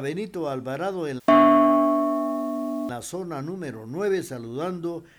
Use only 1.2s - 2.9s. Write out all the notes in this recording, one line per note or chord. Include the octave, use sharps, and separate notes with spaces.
B3 D4 E5 C#6